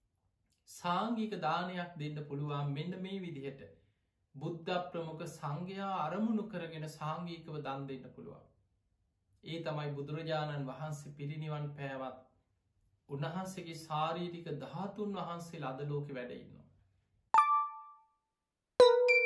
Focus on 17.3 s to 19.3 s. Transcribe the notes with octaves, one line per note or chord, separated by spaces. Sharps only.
A5 D6
A#4 B4
D7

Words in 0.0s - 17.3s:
සාංගික දානයක් දෙන්න පුළුවන් මෙන්න මේ විදිහට බුද්ධ ප්‍රමුඛ සංඝයා අරමුණු කරගෙන සාංගීකව දන් දෙන්න පුළුවන්. ඒ තමයි බුදුරජාණන් වහන්සේ පිරිනිවන් පෑවත් උන්වහන්සේගේ ශාරීරික ධාතුන් වහන්සේ අදලෝක වැඩඉන්න.